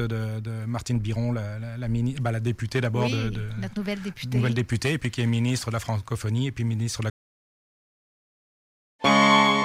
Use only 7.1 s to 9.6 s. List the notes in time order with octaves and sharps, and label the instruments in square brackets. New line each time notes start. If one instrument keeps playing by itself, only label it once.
[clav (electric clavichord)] C#3 [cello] G#3 [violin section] A5 C6 [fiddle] C#6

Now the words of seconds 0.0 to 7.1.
de, de Martine Biron, la, la- la mini- bah, la députée d'abord Oui, de, de- notre nouvelle députée. nouvelle députée, et puis qui est ministre de la francophonie et puis ministre de la